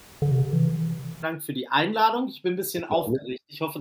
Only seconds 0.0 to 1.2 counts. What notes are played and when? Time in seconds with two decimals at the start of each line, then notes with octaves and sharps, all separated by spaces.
0.22 D3
0.31 C3
0.53 E3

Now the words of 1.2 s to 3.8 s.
Dank für die Einladung. Ich bin ein bisschen aufgeregt. Ich hoffe,